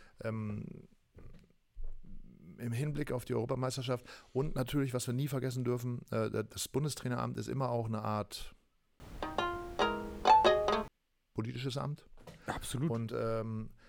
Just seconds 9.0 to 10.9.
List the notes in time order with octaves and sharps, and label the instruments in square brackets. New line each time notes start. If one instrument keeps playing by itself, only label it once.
[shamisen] D#3
F4
E3 G#3 A#4
B4 F#5 A5
F#4 G#4 D#5
G#3 A3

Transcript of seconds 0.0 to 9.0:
ähm, im Hinblick auf die Europameisterschaft und natürlich, was wir nie vergessen dürfen, äh, das Bundestraineramt ist immer auch eine Art